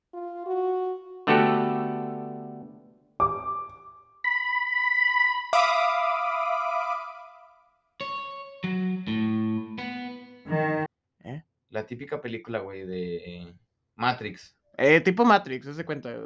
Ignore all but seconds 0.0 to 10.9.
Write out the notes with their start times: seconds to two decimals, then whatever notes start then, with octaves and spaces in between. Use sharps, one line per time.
0.14 F4
0.46 F#4
1.27 D3 A3 B3 F#4 G4 A4
3.20 D6
4.24 B5
5.53 E5 F5 B5 D6 D#6
8.01 C#5
8.64 F#3
9.08 A2
9.79 B3
10.47 D#3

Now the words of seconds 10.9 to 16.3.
¿Eh? La típica película, güey, de Matrix. Eh, tipo Matrix, ¿se cuenta?